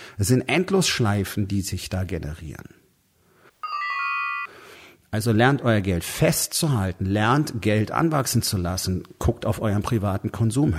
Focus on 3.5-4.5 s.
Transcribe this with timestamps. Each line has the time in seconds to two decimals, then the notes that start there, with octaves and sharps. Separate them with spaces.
3.63 D#6
3.72 D6
3.81 B6
3.90 C#6
3.99 F6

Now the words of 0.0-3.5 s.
Es sind Endlosschleifen, die sich da generieren.